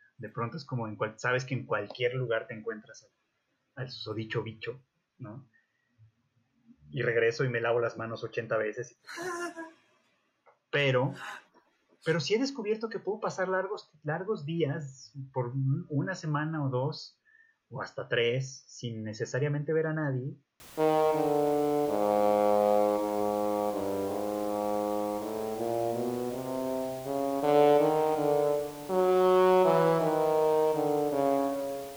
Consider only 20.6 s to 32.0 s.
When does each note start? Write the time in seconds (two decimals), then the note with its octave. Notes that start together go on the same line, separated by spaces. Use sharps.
20.78 D#3
21.14 D3
21.88 G#2
22.99 G#2
23.72 G2
24.10 G#2
25.21 A2
25.58 A#2
25.95 B2
26.32 C3
27.06 C#3
27.43 D3
27.80 D#3
28.16 D3
28.90 F#3
29.64 E3
30.00 D#3
30.75 D3
31.12 C#3